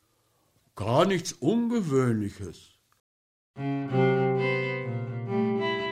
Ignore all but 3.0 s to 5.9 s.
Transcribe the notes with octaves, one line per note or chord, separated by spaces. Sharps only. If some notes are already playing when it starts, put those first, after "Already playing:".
C#3
C3 F#3 C4
B3 C5
A#2
G3 A3
E4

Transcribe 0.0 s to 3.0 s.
Gar nichts Ungewöhnliches.